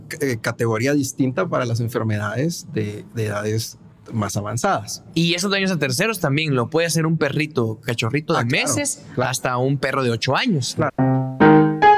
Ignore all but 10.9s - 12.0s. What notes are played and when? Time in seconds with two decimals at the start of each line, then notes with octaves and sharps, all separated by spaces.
10.98 C3
11.40 D#3 G#3 D#4
11.82 G#4 G#5